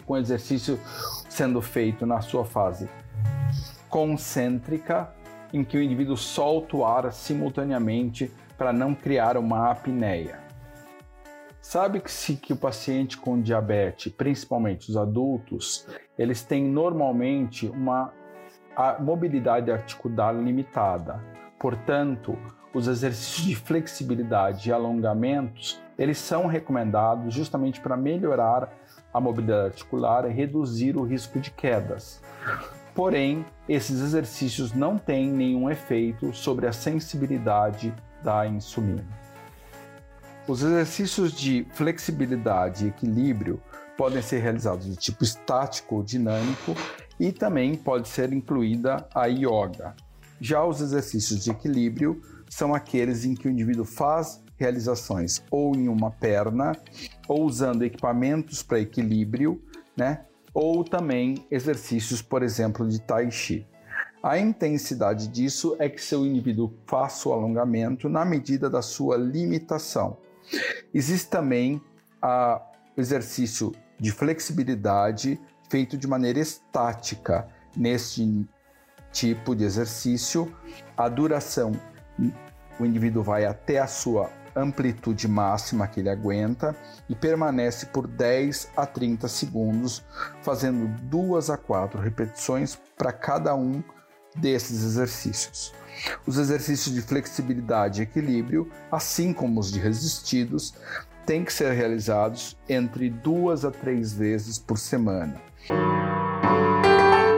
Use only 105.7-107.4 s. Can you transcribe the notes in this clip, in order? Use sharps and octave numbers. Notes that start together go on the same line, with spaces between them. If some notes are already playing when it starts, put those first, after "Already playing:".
Already playing: G2 D#3 F#3
G2 D3 F#3
G4
G4
A4